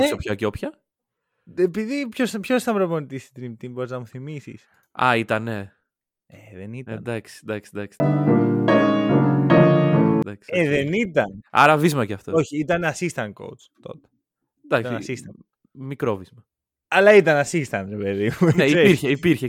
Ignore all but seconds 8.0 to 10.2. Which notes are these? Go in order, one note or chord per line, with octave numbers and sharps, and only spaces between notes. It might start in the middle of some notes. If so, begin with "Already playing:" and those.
Already playing: D3 G3 B3 D#4 D5 E5
A#2 G3 A#3 D4
D#3 G#3 C#4 C#5 D#5
C#3 F#3 A#3 D4
D3 F3 A#3 D4 C#5 D#5
A2 E3 A3 C#4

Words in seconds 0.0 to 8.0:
Όχι σε όποια και όποια. Επειδή ποιος, ποιος ήταν προπονητής στην Dream Team, μπορείς να μου θυμίσεις; Α, ήταν, ναι. Ε, δεν ήταν. Εντάξει, εντάξει, εντάξει.